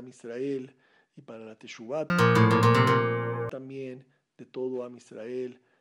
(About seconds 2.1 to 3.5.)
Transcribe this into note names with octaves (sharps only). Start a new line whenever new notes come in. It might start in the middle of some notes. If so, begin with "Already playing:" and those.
Already playing: F3
A#2
A2
A#2
A#2
C3
A#2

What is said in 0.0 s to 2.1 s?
Am Israel y para la Teshuvah